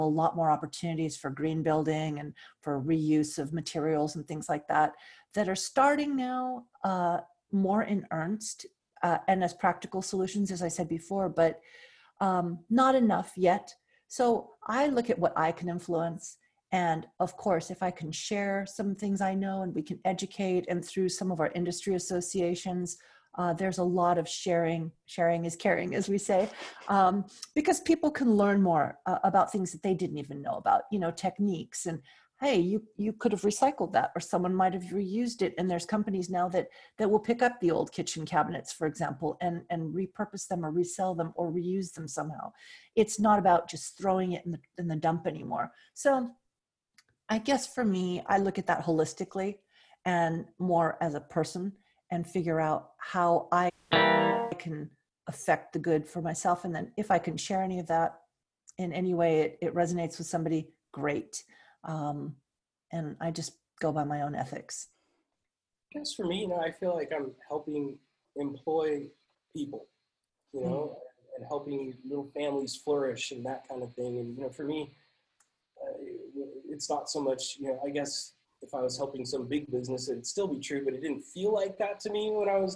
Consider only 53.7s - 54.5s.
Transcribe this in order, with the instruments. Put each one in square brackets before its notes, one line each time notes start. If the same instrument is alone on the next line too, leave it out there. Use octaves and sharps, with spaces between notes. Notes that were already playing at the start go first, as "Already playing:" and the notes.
[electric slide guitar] E3 G3 [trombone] A#3